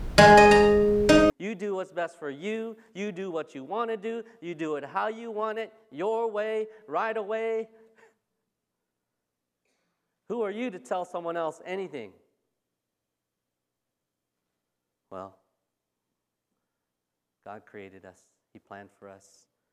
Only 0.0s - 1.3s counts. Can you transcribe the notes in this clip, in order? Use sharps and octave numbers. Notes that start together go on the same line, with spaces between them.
G#3
D#5
A#5
D#4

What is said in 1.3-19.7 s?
You do what's best for you. You do what you want to do. You do it how you want it, your way, right away. Who are you to tell someone else anything? Well, God created us, He planned for us,